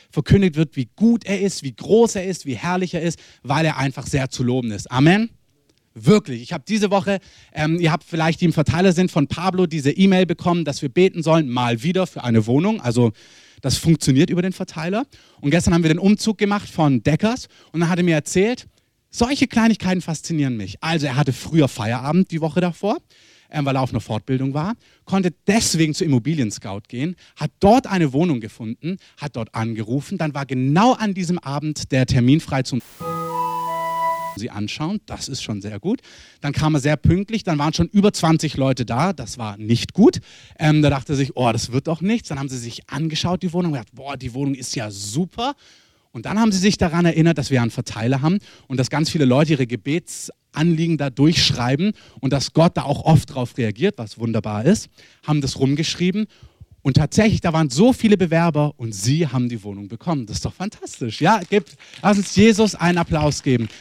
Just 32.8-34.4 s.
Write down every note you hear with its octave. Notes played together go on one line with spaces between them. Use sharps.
E3 G#5 D#6
A5 B5
E5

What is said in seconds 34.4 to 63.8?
sie anschauen, das ist schon sehr gut. Dann kam er sehr pünktlich, dann waren schon über 20 Leute da, das war nicht gut. Ähm, da dachte er sich, oh, das wird doch nichts. Dann haben sie sich angeschaut, die Wohnung, und gedacht, boah, die Wohnung ist ja super. Und dann haben sie sich daran erinnert, dass wir einen Verteiler haben und dass ganz viele Leute ihre Gebetsanliegen da durchschreiben und dass Gott da auch oft darauf reagiert, was wunderbar ist, haben das rumgeschrieben und tatsächlich, da waren so viele Bewerber und sie haben die Wohnung bekommen. Das ist doch fantastisch. Ja, gibt, lass uns Jesus einen Applaus geben.